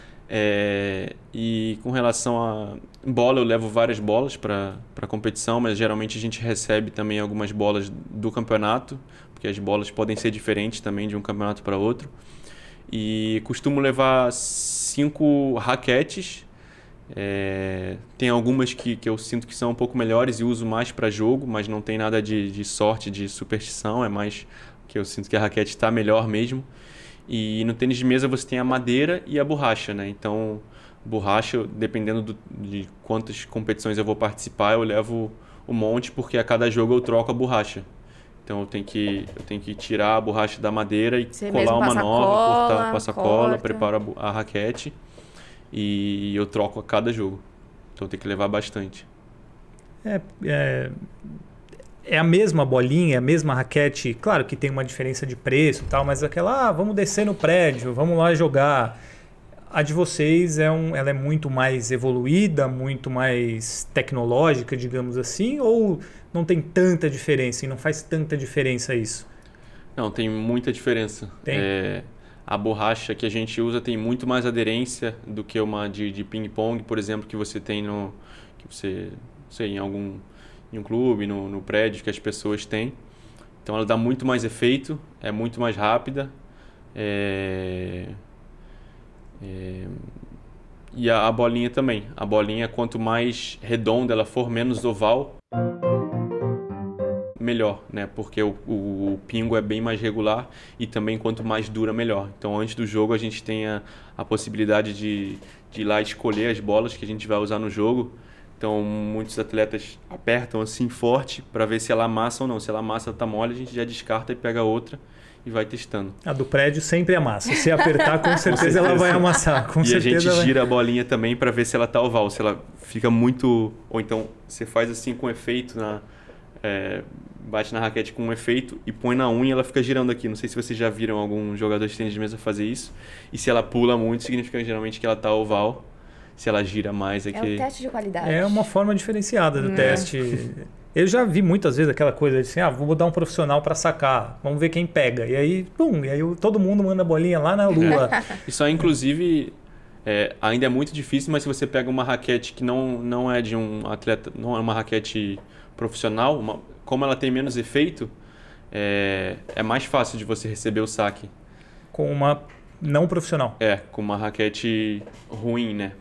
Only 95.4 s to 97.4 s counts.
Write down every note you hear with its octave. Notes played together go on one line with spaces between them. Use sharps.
A#2 F3 F5
A#2 F3 C5
G4
D#4
A#2 F3 F4
A#4
A#2 F3 G4
G2 G3
G2 G3 C5